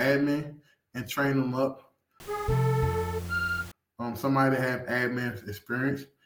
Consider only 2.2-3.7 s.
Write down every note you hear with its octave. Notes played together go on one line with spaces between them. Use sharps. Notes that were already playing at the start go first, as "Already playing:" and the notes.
G#4
C3 F3 A4
F2
F6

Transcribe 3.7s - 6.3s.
Um, somebody that have admin experience